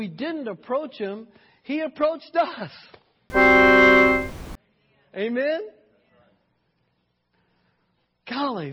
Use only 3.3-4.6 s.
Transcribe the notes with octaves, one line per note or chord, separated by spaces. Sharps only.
G3 C4 F#4 C5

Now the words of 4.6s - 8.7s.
Amen? Golly,